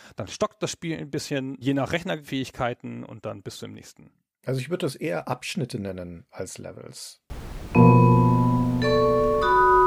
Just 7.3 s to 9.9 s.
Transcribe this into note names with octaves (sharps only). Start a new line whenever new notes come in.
B2 F3 A#3 B3
A4 D5 C#6
F#4 B5 D#6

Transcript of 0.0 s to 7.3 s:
Dann stockt das Spiel ein bisschen, je nach Rechnerfähigkeiten und dann bis zum nächsten. Also ich würde das eher Abschnitte nennen als Levels.